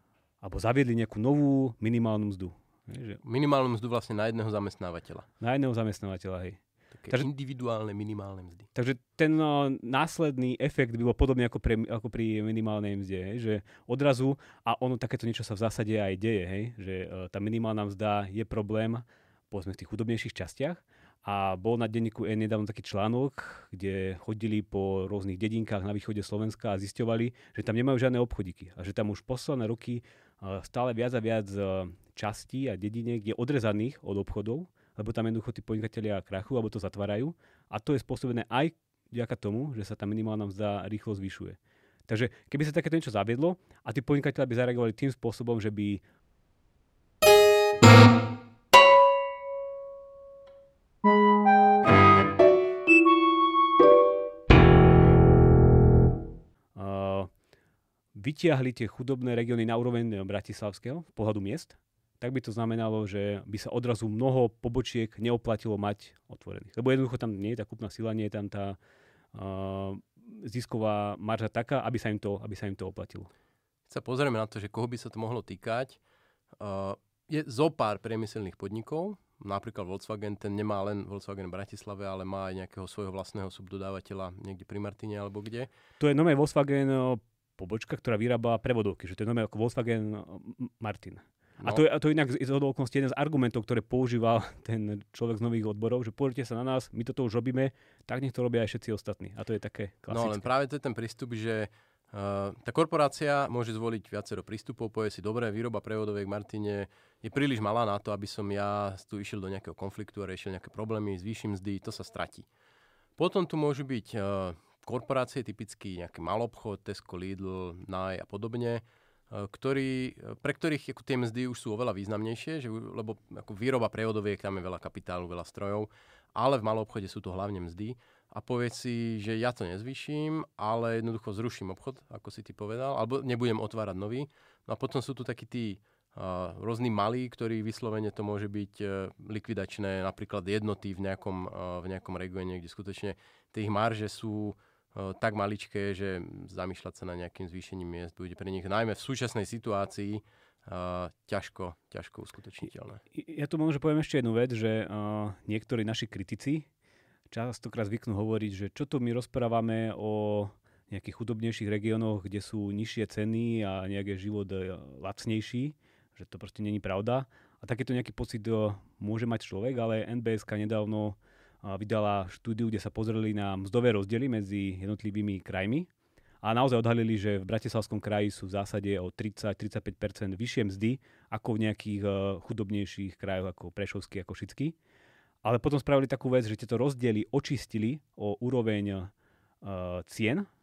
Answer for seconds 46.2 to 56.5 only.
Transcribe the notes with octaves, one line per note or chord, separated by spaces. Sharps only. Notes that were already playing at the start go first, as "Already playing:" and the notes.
G#4 D#5
A2 A#3 B3 E4 C5 A#5
C#5 B5
G#3 B5
G5
G2 D3 E4 D#6
F#4 D5 E5
E4 F4 E7
C#6
G4 B4 D5
E1 D2 E3